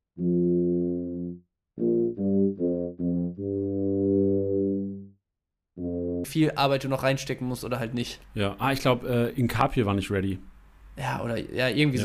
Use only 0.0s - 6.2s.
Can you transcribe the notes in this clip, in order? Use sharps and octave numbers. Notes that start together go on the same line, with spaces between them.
F2 F3
A#1 A#2
G2
F2
F2
G2
F2